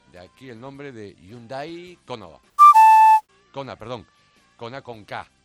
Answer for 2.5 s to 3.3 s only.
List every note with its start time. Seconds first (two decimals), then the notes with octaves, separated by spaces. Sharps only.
2.59 D6
2.74 A5